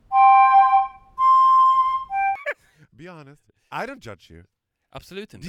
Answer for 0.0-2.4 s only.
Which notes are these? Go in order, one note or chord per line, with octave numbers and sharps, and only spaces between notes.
G5 C6
C6
G5